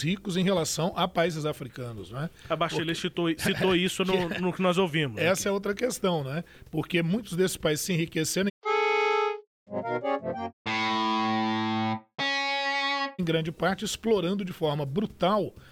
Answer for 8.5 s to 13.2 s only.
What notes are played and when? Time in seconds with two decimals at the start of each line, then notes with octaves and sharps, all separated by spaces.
8.65 G#4 A4
9.69 G#2 C3 F#3 G#3
9.84 B2 D#3 A#4 F5
10.03 C#4 G4 G#4 C#5 D5
10.21 G2 C3 F3 A3
10.35 F#2 A#3 G5
10.67 A2
12.20 C#4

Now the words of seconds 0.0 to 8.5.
ricos em relação a países africanos. Né? A Bachelet citou, citou isso no, no, que nós ouvimos. Essa aqui. é outra questão, né? porque muitos desses países se enriqueceram